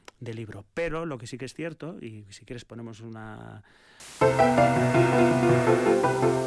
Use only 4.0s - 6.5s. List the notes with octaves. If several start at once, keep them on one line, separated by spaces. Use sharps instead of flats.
C2 A4 C5
B3 E5 G5
C2 D5 F5
B2
C2 F4
B3
F4
C2
F4
B2
C4 F4 A4
G3 F4 A4
C2 G4 B4
C3 F4 A4